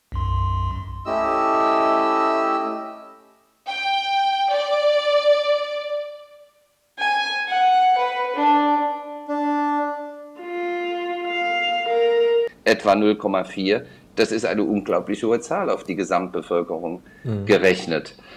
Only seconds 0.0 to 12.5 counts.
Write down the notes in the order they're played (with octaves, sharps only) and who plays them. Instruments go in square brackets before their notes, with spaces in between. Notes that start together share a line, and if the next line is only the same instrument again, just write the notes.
[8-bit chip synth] B1 F#2 C6
[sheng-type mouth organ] A3 C#4 E4 G4 D#5 E6
[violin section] G5
D5
[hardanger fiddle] G#5
F#5
B4
D4
[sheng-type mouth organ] D4
[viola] F4
F5
A#4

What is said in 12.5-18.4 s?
etwa 0,4, das ist eine unglaublich hohe Zahl auf die Gesamtbevölkerung mhm. gerechnet.